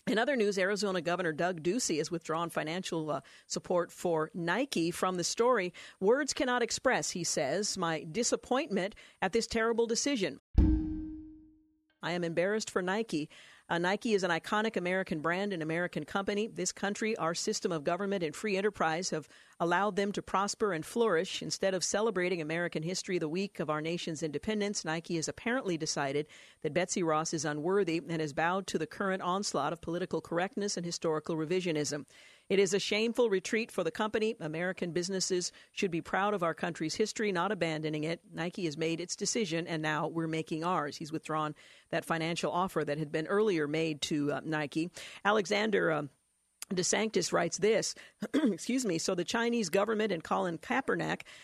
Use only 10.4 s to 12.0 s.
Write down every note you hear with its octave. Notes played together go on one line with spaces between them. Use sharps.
D#4 E4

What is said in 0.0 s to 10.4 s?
In other news, Arizona Governor Doug Ducey has withdrawn financial uh, support for Nike from the story. Words cannot express, he says, my disappointment at this terrible decision.